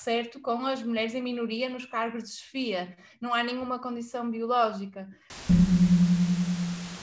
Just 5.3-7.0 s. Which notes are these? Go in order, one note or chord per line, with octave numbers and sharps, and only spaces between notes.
F3 F#3